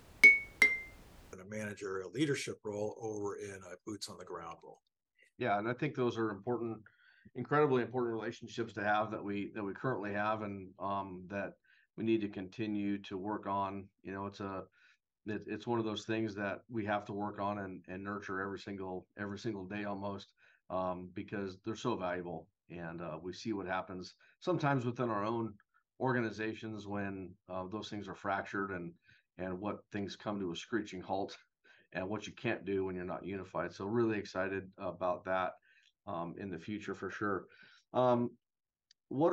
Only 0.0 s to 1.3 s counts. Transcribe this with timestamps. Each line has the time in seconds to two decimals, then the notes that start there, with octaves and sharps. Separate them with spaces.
0.24 C#7
0.62 C7